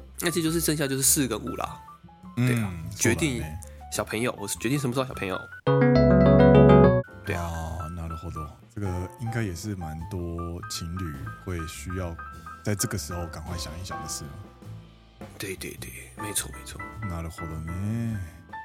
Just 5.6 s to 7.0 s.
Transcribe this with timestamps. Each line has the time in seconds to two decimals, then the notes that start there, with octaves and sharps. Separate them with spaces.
5.67 C#3 B4
5.81 B3
5.96 C#2 E5
6.10 F#3
6.21 E5
6.26 C#3 C#5
6.39 B3 B4
6.54 C#2 G#4
6.69 F#3 G#4
6.84 B2 C#5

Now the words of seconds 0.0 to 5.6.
那其实就是剩下就是四跟五啦。对啊，嗯、决定小朋友，我是决定什么时候小朋友。